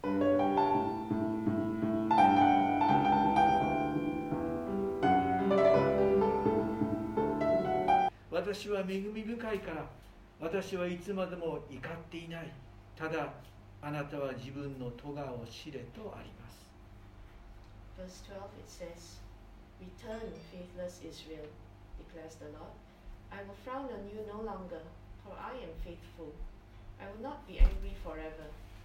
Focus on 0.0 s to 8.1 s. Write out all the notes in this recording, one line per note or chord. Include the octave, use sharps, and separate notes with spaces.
G2 B4
C#5
G3 G5
A5
A2
A2
A2
A2
A5
G2 G5
G5
F#5
G2
A5
C#2 G5
G5
A5
E3
G5
D2
E3
E2
G3
F#2 F#5
G3
D5
E5
D5
C#2 B4
G4
G3
A4
A2 A4
A2
D2 A4
E5
F#3
F#5
G5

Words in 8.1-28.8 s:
私は恵み深いから私はいつまでも怒っていないただあなたは自分の咎を知れとあります Verse 12 it says, Return, faithless Israel, declares the Lord. I will frown on you no longer, for I am faithful. I will not be angry forever.